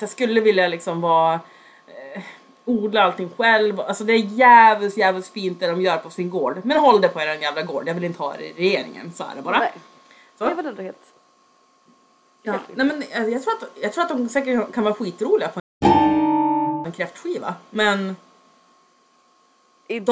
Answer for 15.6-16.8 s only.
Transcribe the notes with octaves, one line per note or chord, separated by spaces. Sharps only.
D3 D#4 G5 A5